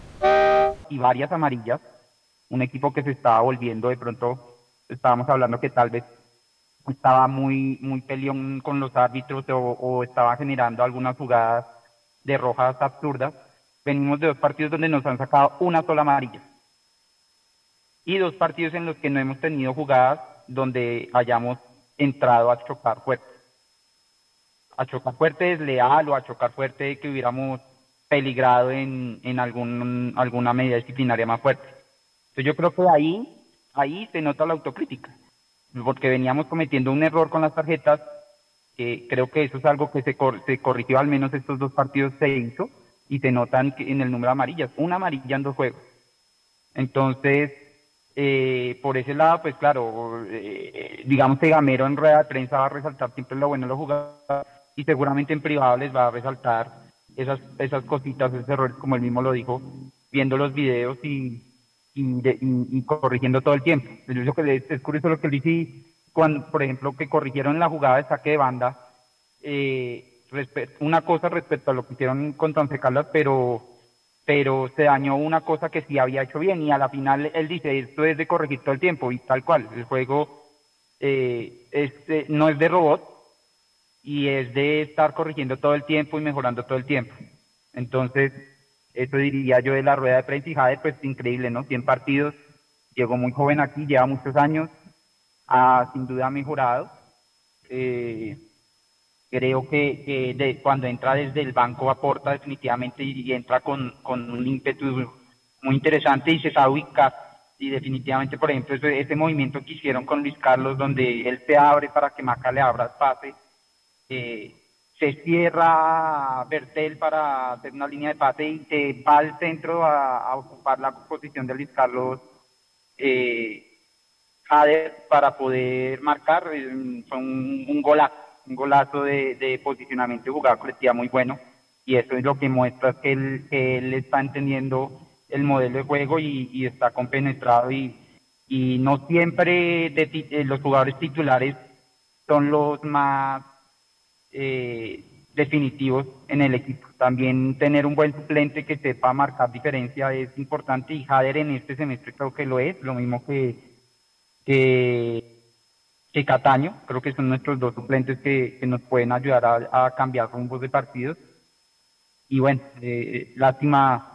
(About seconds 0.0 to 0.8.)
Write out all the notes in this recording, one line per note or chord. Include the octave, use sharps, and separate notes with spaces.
G4 D#5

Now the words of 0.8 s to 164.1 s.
y varias amarillas, un equipo que se estaba volviendo de pronto, estábamos hablando que tal vez estaba muy, muy peleón con los árbitros o estaba generando algunas jugadas de rojas absurdas. Venimos de dos partidos donde nos han sacado una sola amarilla. Y dos partidos en los que no hemos tenido jugadas donde hayamos entrado a chocar fuerte. A chocar fuerte desleal o a chocar fuerte que hubiéramos peligrado en, en algún, alguna medida disciplinaria más fuerte. Entonces yo creo que ahí, ahí se nota la autocrítica porque veníamos cometiendo un error con las tarjetas, que creo que eso es algo que se, cor- se corrigió, al menos estos dos partidos se hizo, y se notan en el número de amarillas, una amarilla en dos juegos. Entonces, eh, por ese lado, pues claro, eh, digamos que Gamero en rueda de prensa va a resaltar siempre lo bueno de los jugadores, y seguramente en privado les va a resaltar esas, esas cositas, esos errores, como él mismo lo dijo, viendo los videos y, y, y- corrigiendo todo el tiempo. Yo creo que es, curioso lo que él dice, por ejemplo, que corrigieron la jugada de saque de banda, eh, una cosa respecto a lo que hicieron contra Once Caldas, pero, pero se dañó una cosa que sí había hecho bien y a la final él dice, esto es de corregir todo el tiempo y tal cual, el juego eh, es, eh, no es de robot y es de estar corrigiendo todo el tiempo y mejorando todo el tiempo. Entonces, eso diría yo de la rueda de prensa y Jade, pues increíble, ¿no? 100 partidos, llegó muy joven aquí, lleva muchos años, ha sin duda mejorado. Eh, creo que, de- cuando entra desde el banco aporta definitivamente y, entra con, con un ímpetu muy interesante y se sabe ubicar. Y definitivamente, por ejemplo, ese, movimiento que hicieron con Luis Carlos, donde él se abre para que Maca le abra el pase, eh, se cierra Bertel para hacer una línea de pase y se va al centro a, a ocupar la posición de Luis Carlos eh, Jader para poder marcar. eh, Fue un, un golazo, un golazo de, de posicionamiento y jugada colectiva muy bueno. Y eso es lo que muestra que él, que él está entendiendo el modelo de juego y, está compenetrado y, y no siempre de ti- eh, los jugadores titulares son los más eh, definitivos en el equipo. También tener un buen suplente que sepa marcar diferencia es importante y Jader en este semestre creo que lo es, lo mismo que, que Cataño, creo que son nuestros dos suplentes que, que nos pueden ayudar a, a cambiar rumbos de partidos. Y bueno, eh, lástima,